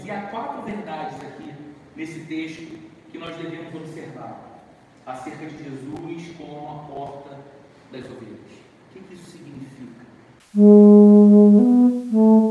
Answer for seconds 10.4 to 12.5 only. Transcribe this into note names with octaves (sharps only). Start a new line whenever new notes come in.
G#3
B3
A3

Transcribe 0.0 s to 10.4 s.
E há quatro verdades aqui nesse texto que nós devemos observar acerca de Jesus como a porta das ovelhas. O que, que isso significa?